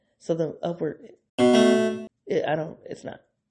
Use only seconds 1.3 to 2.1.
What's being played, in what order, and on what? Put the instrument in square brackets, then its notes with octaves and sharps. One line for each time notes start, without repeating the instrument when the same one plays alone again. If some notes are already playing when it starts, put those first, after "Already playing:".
[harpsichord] B2
A3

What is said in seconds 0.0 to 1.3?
So the upward,